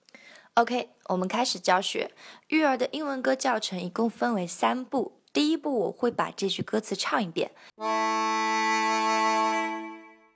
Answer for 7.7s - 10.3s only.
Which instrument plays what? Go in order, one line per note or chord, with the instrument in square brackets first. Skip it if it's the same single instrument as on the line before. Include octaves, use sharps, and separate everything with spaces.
[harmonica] A3 E4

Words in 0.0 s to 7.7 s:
OK，我们开始教学。育儿的英文歌教程一共分为三步。第一步，我会把这句歌词唱一遍；